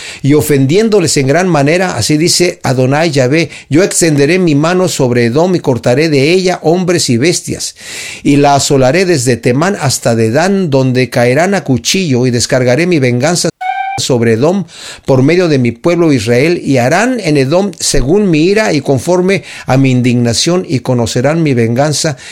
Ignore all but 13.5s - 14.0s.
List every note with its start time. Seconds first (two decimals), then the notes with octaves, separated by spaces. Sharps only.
13.60 F#5
13.68 G5